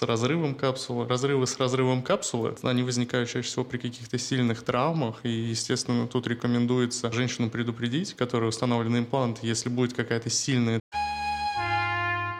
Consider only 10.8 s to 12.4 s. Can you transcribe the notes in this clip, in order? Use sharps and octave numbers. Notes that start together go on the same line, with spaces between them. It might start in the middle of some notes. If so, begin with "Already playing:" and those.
D2 G#5
G#2 F4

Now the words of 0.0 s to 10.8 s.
разрывом капсулы. Разрывы с разрывом капсулы, они возникают чаще всего при каких-то сильных травмах, и, естественно, тут рекомендуется женщину предупредить, которая установлена имплант, если будет какая-то сильная